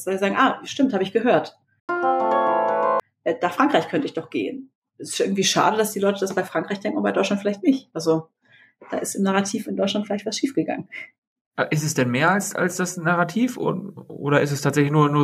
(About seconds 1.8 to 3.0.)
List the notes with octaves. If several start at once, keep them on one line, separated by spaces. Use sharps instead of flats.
F4
C4
A3
C#5
E3
B4
C5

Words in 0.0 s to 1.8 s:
Dass wir sagen, ah, stimmt, habe ich gehört.